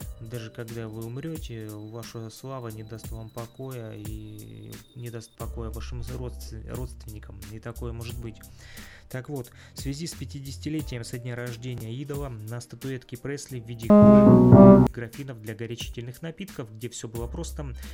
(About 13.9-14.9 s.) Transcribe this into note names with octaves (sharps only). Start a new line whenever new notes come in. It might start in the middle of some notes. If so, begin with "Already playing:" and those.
Already playing: G#3
C2
B2 F#3
C2 G3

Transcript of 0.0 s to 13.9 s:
даже когда вы умрете, ваша слава не даст вам покоя и не даст покоя вашим родственникам. И такое может быть. Так вот, в связи с 50-летием со дня рождения идола на статуэтке Пресли в виде